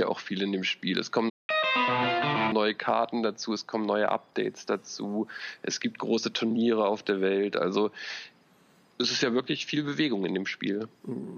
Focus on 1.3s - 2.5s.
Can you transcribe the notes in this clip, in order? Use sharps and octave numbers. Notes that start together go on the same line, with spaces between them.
D#5
C5
B3
B2
F4
D3
A2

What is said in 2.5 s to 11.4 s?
neue Karten dazu, es kommen neue Updates dazu, es gibt große Turniere auf der Welt. Also es ist ja wirklich viel Bewegung in dem Spiel.